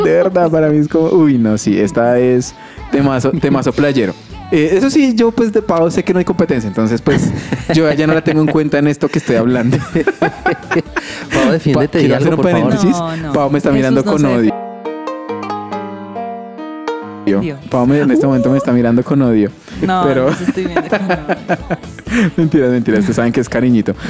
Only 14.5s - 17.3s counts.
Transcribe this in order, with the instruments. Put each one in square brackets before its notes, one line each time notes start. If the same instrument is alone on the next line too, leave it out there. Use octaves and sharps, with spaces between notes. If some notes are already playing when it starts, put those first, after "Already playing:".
Already playing: [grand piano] G3 A#3 [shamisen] G#4
[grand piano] D#4 [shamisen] A#4
[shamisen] C5
[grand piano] G#2 [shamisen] A#4
[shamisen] G4
G#4
[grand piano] G3 [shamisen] G#4
[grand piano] A#3
D#4
[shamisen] A#4
[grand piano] G#2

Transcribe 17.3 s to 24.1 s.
defendió. Pau me- en este momento me está mirando con odio. No, pero estoy viendo como- Mentiras, mentiras, ustedes saben que es cariñito.